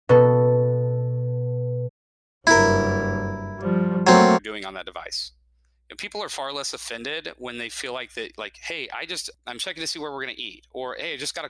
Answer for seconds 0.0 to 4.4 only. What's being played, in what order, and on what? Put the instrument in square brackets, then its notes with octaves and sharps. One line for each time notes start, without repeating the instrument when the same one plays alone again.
[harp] B2 B3 A4
[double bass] F#1 G2 [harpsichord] E4 A#4
[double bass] F3 G3
[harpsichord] F#3 C4 [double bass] A3 A#3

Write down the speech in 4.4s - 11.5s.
doing on that device. And people are far less offended when they feel like that like hey i just i'm checking to see where we're going to eat or hey i just got a